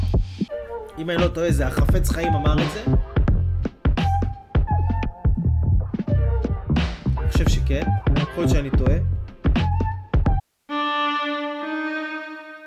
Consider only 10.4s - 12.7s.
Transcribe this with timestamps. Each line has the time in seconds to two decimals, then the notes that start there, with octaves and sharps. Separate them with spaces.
10.69 D4
11.60 D#4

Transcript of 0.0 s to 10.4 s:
אם אני לא טועה, זה החפץ חיים אמר את זה. אני חושב שכן, יכול להיות שאני טועה.